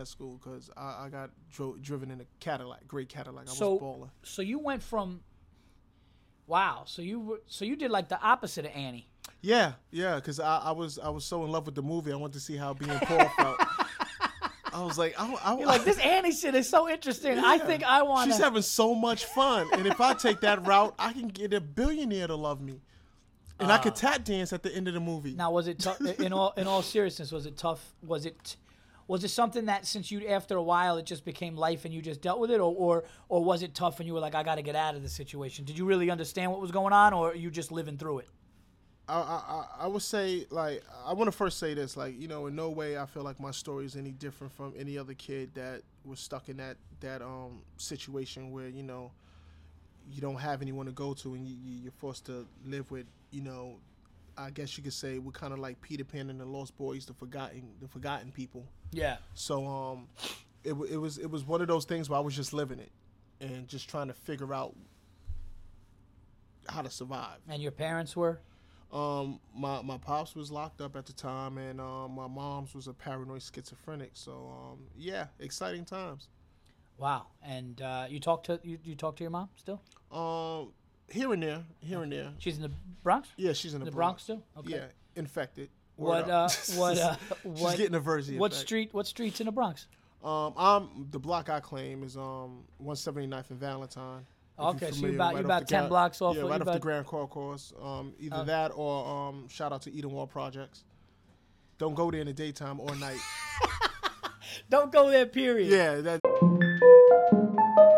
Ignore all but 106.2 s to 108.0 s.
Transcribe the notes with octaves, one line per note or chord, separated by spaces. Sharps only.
C5
F3
A6
B4
F5
G#3
A5
D#5